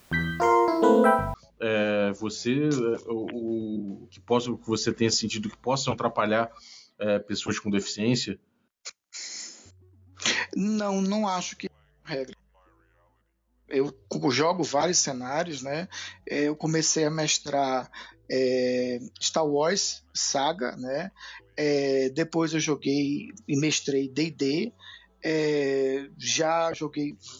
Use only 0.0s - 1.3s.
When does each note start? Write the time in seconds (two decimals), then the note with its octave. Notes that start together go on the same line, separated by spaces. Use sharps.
0.11 E2 G6 B6
0.40 F4 A#4 C6
0.68 E4
0.82 A3 A#3 C4 B4
1.04 E5 G5 B5
1.19 G1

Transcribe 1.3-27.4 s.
é, você, o, o, que possa, que você tenha sentido que possam atrapalhar é, pessoas com deficiência? Não, não acho que é regra. Eu jogo vários cenários, né? É, eu comecei a mestrar é, Star Wars Saga, né? É, depois eu joguei e mestrei D&D. É, já joguei